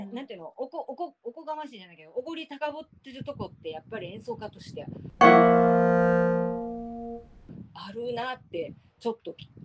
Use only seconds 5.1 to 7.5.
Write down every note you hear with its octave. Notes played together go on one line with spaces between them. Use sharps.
F3 A#3 E4 F#5 C#6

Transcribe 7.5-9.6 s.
あるなってちょっとき